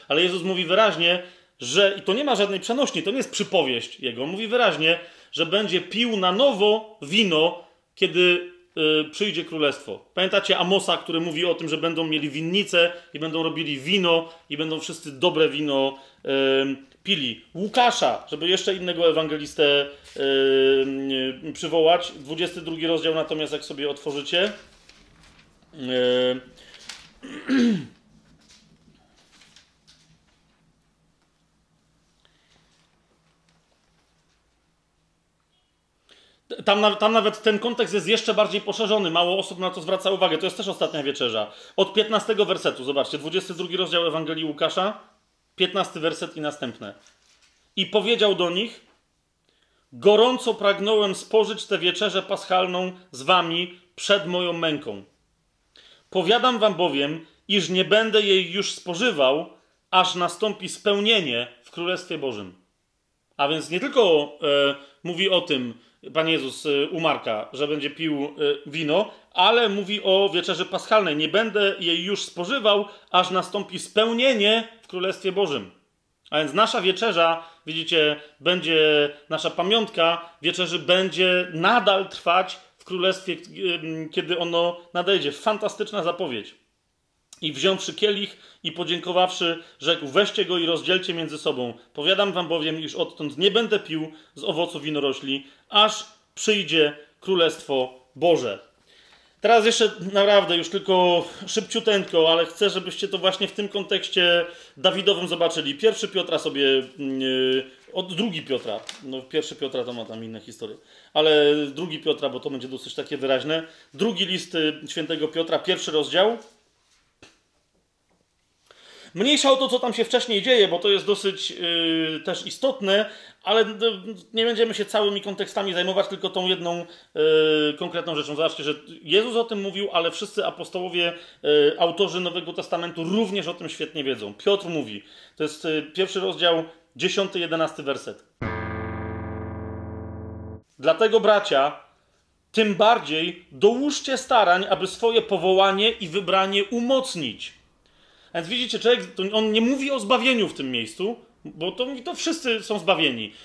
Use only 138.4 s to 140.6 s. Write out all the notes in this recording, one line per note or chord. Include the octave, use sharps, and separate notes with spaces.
F2 A2